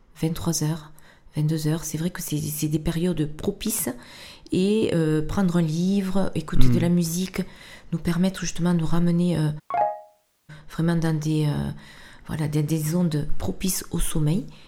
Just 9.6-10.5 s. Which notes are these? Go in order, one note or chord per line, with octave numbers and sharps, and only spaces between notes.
D#5 F5 G#5 C#6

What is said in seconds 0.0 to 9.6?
23h 22h c'est vrai que c'est des périodes propices et prendre un livre écouter de mmh. la musique nous permettre justement de ramener